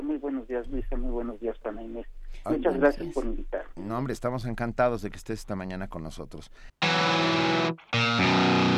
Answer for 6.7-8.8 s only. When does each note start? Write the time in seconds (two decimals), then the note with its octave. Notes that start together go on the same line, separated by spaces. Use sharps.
6.83 E3 F#3
7.94 A#2
8.19 F#2 B2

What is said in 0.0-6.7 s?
Muy buenos días, Luisa. Muy buenos días, Pana Inés. Muchas gracias por invitar. No, hombre, estamos encantados de que estés esta mañana con nosotros.